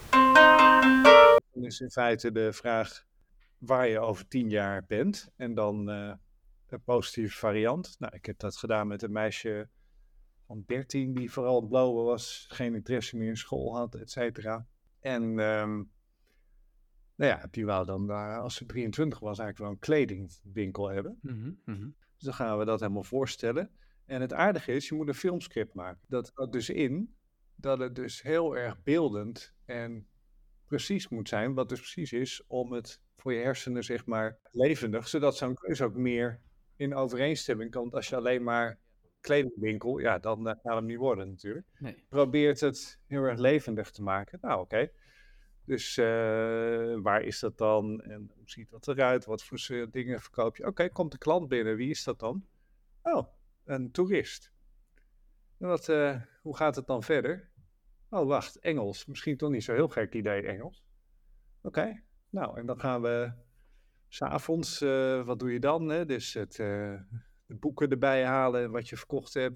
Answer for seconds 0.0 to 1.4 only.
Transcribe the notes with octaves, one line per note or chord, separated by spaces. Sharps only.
C4
D#4
C4
C4
A3 A#4 D5